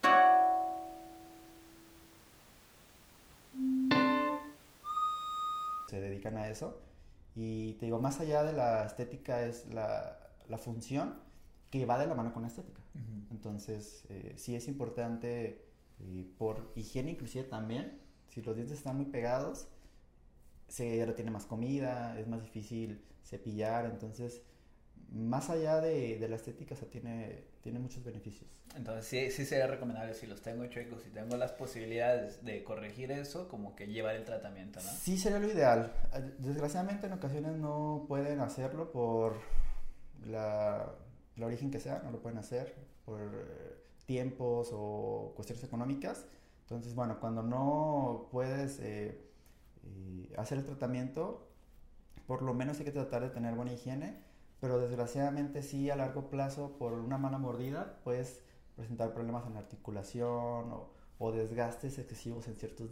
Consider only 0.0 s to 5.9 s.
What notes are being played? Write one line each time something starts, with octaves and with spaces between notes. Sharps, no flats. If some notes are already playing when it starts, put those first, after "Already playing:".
E4 F#4 C#5 D5 F#5
C4
D4 A4 C5
D#6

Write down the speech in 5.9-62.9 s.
se dedican a eso. Y te digo, más allá de la estética es la, la función que va de la mano con la estética. Entonces, eh, sí es importante eh, por higiene inclusive también, si los dientes están muy pegados, se retiene más comida, es más difícil cepillar, entonces más allá de, de la estética, o tiene, tiene muchos beneficios. Entonces sí, sí sería recomendable si los tengo chuecos, si tengo las posibilidades de corregir eso, como que llevar el tratamiento, ¿no? Sí sería lo ideal. Desgraciadamente en ocasiones no pueden hacerlo por la el origen que sea, no lo pueden hacer por eh, tiempos o cuestiones económicas. Entonces, bueno, cuando no puedes eh, eh, hacer el tratamiento, por lo menos hay que tratar de tener buena higiene, pero desgraciadamente sí a largo plazo por una mala mordida puedes presentar problemas en la articulación o, desgastes excesivos en ciertos